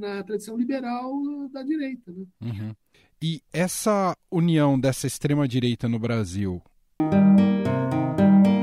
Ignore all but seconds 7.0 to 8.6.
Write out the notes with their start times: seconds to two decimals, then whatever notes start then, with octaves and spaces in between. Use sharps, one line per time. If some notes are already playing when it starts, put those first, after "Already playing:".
Already playing: D#3
7.12 G3
7.38 A#3
7.65 C3
7.91 D#3
8.18 G3
8.45 A#3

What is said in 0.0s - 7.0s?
na tradição liberal da direita. Né? Uhum. E essa união dessa extrema-direita no Brasil,